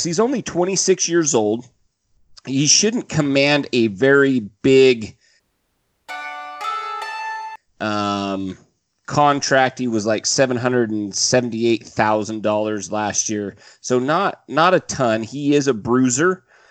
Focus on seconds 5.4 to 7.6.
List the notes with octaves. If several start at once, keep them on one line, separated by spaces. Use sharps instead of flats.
D4 F#5
G#4 A4
A5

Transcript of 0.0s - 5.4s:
He's only 26 years old. He shouldn't command a very big